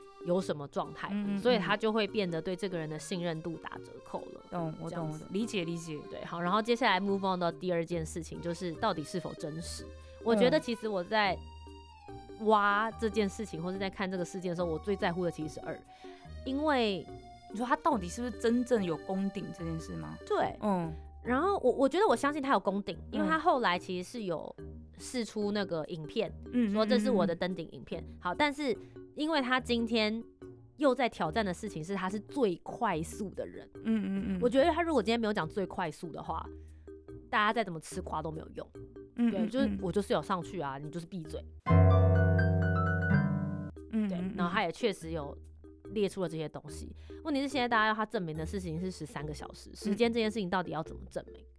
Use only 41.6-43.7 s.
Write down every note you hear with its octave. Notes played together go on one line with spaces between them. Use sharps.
F#2 E3 B3 C6
D6
F#6
G6
F#6
E6
F#6
F#6
D3 G3 G6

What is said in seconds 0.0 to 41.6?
有什么状态，所以他就会变得对这个人的信任度打折扣了。懂，我懂，理解理解。对，好，然后接下来 move on 到第二件事情，就是到底是否真实。我觉得嗯。其实我在挖这件事情，或是在看这个事件的时候，我最在乎的其实是二，因为你说他到底是不是真正有攻顶这件事吗？对，嗯然后我我觉得我相信他有攻顶，因为嗯他后来其实是有试出那个影片，嗯说这是我的登顶影片。好，但是因为他今天又在挑战的事情是他是最快速的人，嗯嗯嗯，我觉得他如果今天没有讲最快速的话，大家再怎么吃瓜都没有用。嗯对，就是我就是有上去啊，你就是闭嘴。